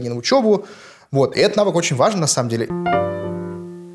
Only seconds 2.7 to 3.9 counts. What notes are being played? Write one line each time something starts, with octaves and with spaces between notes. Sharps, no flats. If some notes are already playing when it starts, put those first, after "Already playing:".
Already playing: F3
F5
G2 D5
F3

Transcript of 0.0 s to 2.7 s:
не на учебу. Вот, и этот навык очень важен на самом деле.